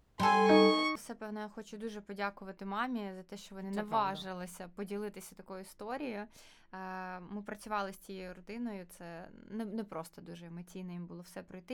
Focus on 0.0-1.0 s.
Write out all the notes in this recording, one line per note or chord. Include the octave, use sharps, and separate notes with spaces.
G3 A4 G#5 C6
D#4 C#6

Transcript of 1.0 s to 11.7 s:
все, певно, я хочу дуже подякувати мамі за те, що вони Це наважилися поділитися такою історією. Е, Ми працювали з цією родиною. Це не, не просто дуже емоційно їм було все пройти.